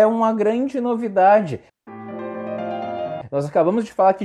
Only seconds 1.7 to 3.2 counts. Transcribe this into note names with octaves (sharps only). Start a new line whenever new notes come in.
A2 G4
F3 D5
C5
A2 D5
D#5
F3 F5
G5
F2 F5
D#5
D#3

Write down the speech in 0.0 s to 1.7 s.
uma grande novidade.